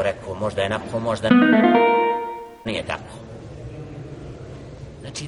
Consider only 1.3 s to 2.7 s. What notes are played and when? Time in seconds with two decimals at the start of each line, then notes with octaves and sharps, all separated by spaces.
1.31 B3
1.42 D#4
1.53 A3
1.64 F4
1.75 A#4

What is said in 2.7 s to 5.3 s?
nije tako. Znači